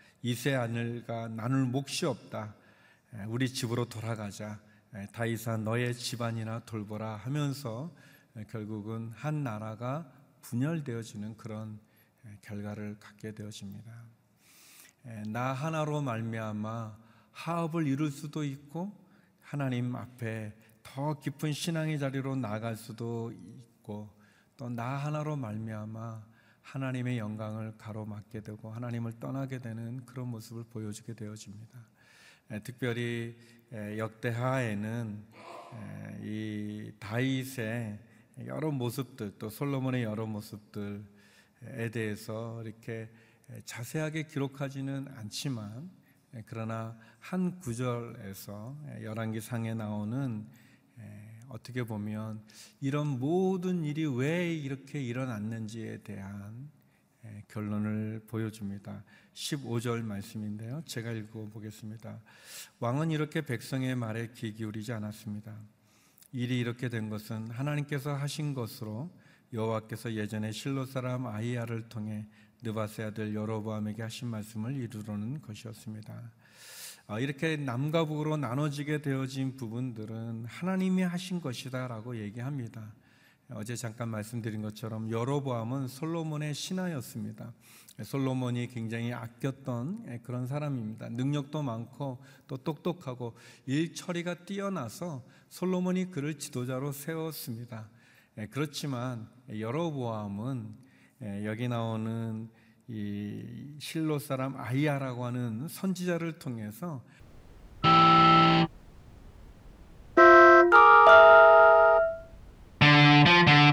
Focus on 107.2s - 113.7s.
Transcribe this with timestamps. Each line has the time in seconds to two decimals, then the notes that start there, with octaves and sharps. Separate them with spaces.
107.84 E3 G4 E6
110.17 F4 C5 E5
110.72 G#4 A#4 D6 F6
111.07 E5 F6
112.82 D3
113.26 F3
113.47 D3